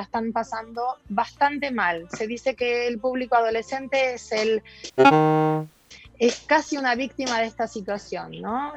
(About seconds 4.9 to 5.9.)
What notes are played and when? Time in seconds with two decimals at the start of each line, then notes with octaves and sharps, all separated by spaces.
4.98 C3
5.05 C#4
5.11 D#3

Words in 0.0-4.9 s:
están pasando bastante mal. Se dice que el público adolescente es el